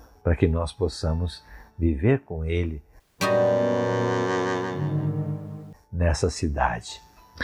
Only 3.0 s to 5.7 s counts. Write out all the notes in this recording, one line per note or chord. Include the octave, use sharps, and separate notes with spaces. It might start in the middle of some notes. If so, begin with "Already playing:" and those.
F#2 A#2 G3 B3 F#4 D#5
G#2 D3 D#3